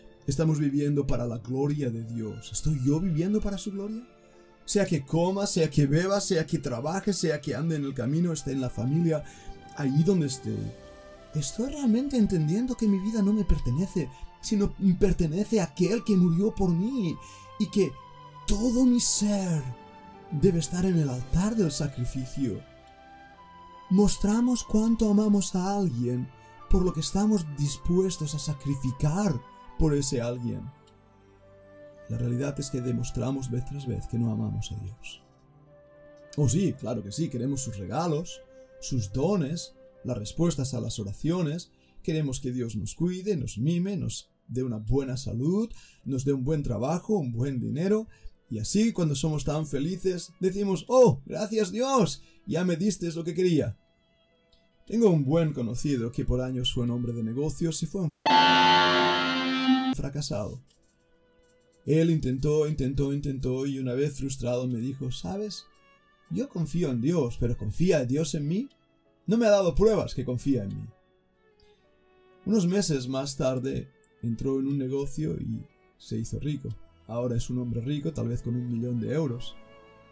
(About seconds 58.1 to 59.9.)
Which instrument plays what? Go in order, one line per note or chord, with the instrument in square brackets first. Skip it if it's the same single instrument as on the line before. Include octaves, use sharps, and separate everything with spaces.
[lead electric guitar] C4 A5